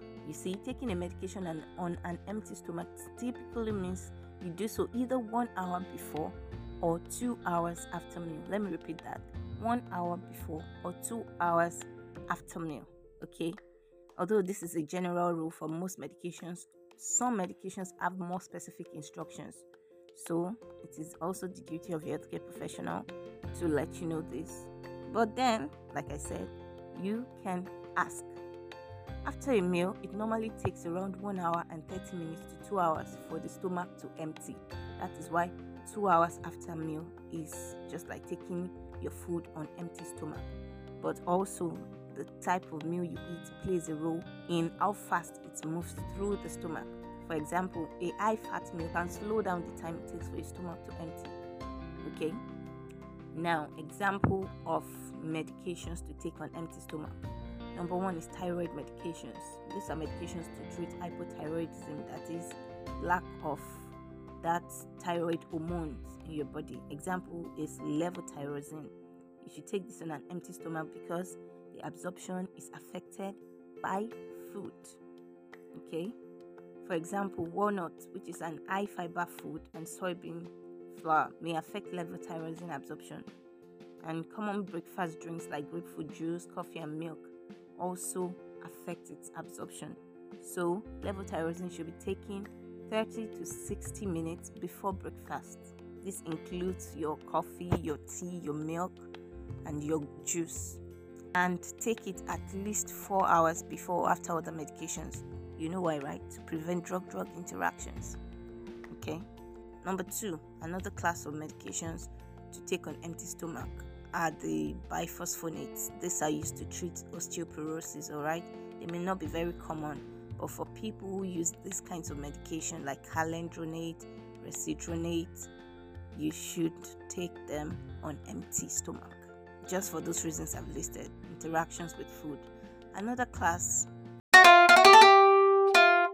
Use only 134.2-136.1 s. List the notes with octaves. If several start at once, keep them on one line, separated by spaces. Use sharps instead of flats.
F#4
F4
F4
F#4
G4
A4
G4
F4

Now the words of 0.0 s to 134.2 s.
You see, taking a medication on an empty stomach typically means you do so either one hour before or two hours after meal. Let me repeat that one hour before or two hours after meal. Okay, although this is a general rule for most medications, some medications have more specific instructions. So it is also the duty of your healthcare professional to let you know this. But then, like I said, you can ask. After a meal, it normally takes around 1 hour and 30 minutes to 2 hours for the stomach to empty. That is why 2 hours after meal is just like taking your food on empty stomach. But also, the type of meal you eat plays a role in how fast it moves through the stomach. For example, a high fat meal can slow down the time it takes for your stomach to empty. Okay? Now, example of medications to take on empty stomach. Number one is thyroid medications. These are medications to treat hypothyroidism, that is, lack of that thyroid hormones in your body. Example is levothyroxine. You should take this on an empty stomach because the absorption is affected by food. Okay? For example, walnuts, which is an high fiber food, and soybean flour may affect levothyroxine absorption. And common breakfast drinks like grapefruit juice, coffee, and milk also affect its absorption. So, levothyroxine should be taken 30 to 60 minutes before breakfast. This includes your coffee, your tea, your milk, and your juice. And take it at least 4 hours before or after other medications. You know why, right? To prevent drug drug interactions. Okay? Number two, another class of medications to take on empty stomach are the biphosphonates. These are used to treat osteoporosis, alright? They may not be very common, but for people who use these kinds of medication like alendronate, risedronate, you should take them on empty stomach. Just for those reasons I've listed, interactions with food. Another class